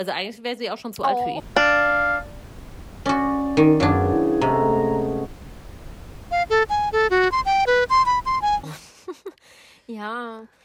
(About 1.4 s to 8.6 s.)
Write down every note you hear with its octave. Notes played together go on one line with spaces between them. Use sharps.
D4 F5
C#4 F#4 D5
D#3 D#4
F#2 C#3 F#3 B3 D4 G#5
E4
C3 G#3 A3 A#5
F5
A4
G#5
A4
F#4
C6
G5
B4
C6
B5
C6
G#5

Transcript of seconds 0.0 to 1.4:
Also eigentlich wäre sie auch schon zu alt für Oh.